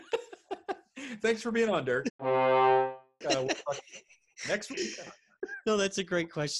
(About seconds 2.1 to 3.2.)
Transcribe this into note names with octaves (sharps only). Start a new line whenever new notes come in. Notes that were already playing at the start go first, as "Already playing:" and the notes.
C3